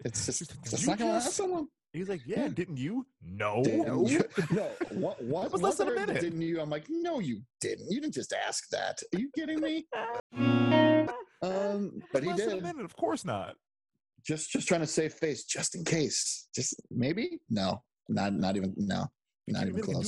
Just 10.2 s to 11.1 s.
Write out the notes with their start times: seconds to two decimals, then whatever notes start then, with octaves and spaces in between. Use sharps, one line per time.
10.34 A#2 B3 C#4
10.71 D#4